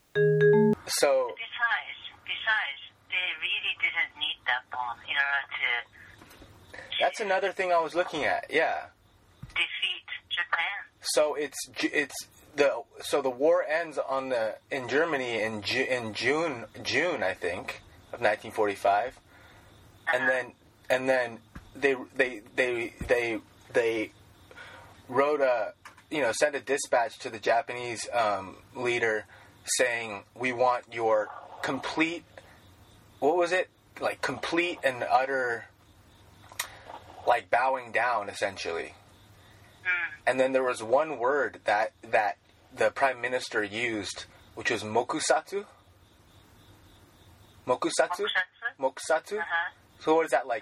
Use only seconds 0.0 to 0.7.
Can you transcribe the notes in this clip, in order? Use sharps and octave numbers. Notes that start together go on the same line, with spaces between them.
D#3 G#4
G#4
A3